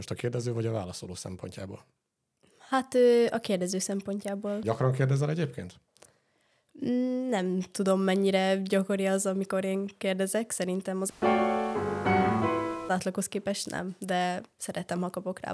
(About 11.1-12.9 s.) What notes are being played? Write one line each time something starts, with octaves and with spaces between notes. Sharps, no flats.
A3 F#4 C#5 D5 F5 G5
G1 G#4
D#1 G2 F#3 F#5
A2
E4 B4 C6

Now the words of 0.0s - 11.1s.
most, a kérdező vagy a válaszoló szempontjából? Hát a kérdező szempontjából Gyakran kérdezel egyébként? mm, nem tudom, mennyire gyakori az, amikor én kérdezek. Szerintem az